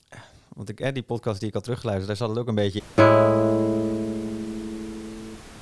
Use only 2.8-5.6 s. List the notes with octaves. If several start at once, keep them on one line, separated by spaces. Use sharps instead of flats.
A2 G#3 E4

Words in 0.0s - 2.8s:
Want ik, hè, die podcast die ik had teruggeluisterd, daar zat het ook een beetje